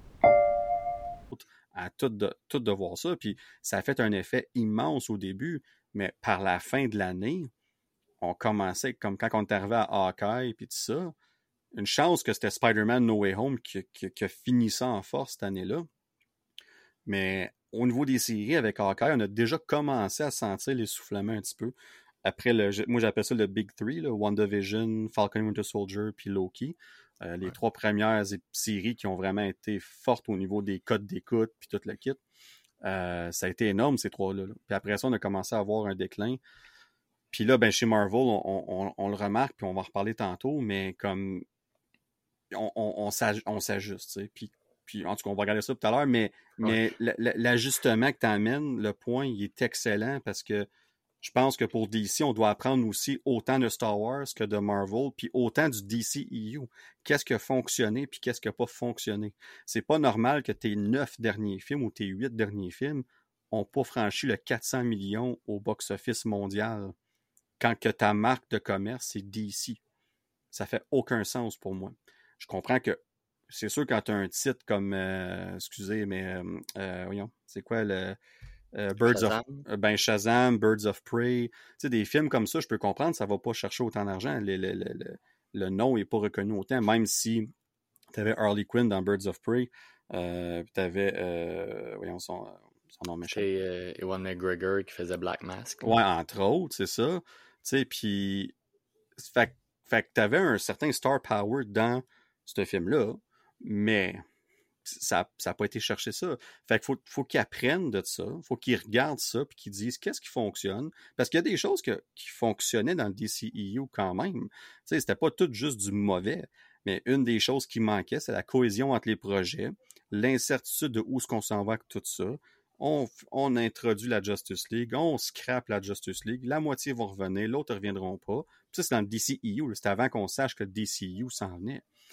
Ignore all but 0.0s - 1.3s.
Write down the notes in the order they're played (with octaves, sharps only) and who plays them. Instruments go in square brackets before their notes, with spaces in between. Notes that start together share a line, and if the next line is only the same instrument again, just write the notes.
[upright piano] D5 [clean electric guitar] F5